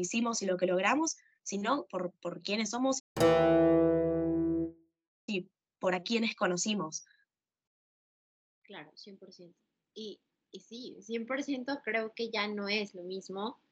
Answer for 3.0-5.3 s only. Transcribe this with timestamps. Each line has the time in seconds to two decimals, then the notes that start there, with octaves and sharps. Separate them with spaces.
3.17 D#2 E3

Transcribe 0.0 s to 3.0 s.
hicimos y lo que logramos, sino por, por quiénes somos